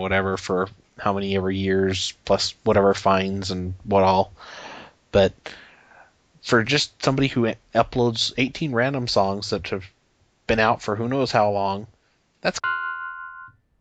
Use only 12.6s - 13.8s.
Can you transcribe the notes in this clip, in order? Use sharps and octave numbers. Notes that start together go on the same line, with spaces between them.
C6 F6 F#6